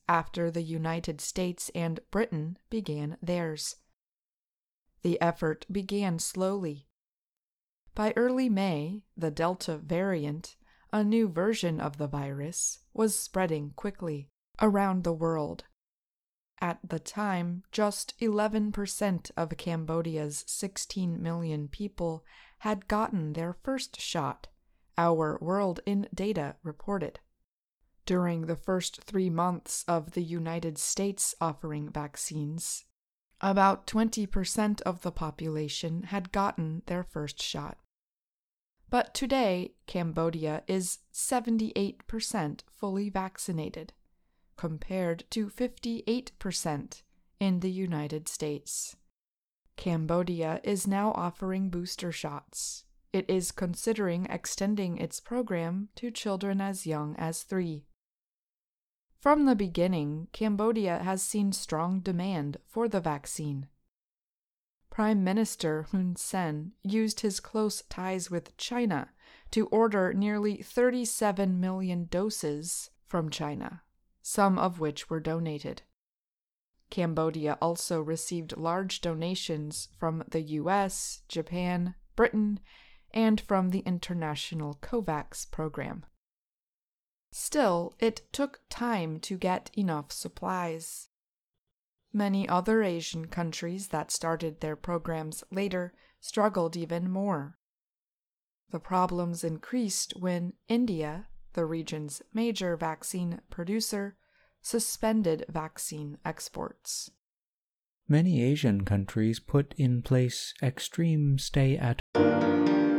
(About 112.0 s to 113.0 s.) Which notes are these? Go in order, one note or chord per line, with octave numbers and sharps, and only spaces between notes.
G2 D#3 A#3 D4 F4 A#4
F3
G3